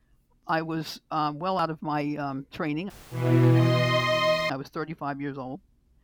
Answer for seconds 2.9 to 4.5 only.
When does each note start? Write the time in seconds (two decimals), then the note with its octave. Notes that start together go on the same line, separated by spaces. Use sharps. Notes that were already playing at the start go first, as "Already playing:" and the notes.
3.10 B2 E3
3.50 D#5 C6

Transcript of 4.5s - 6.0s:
I was 35 years old.